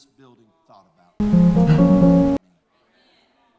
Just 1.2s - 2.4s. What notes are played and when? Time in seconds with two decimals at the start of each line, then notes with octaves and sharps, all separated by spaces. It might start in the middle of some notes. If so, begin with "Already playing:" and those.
Already playing: G#3
1.33 F3
1.55 F3 A#3
1.67 D#3
1.78 F3 C#4
1.90 F#3
2.01 F3 C#4